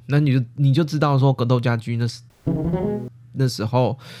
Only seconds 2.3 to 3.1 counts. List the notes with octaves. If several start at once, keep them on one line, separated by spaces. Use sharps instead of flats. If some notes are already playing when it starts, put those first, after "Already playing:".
C#3 E3
D#3
D#2 E3
F#3
B2 G#3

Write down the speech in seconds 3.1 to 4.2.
那时候